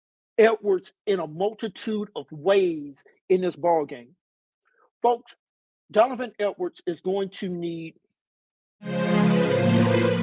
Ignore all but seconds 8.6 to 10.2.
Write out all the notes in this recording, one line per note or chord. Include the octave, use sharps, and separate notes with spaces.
C#3 F3 G#3 C5
B4
A2 F3 A#3 C5
B4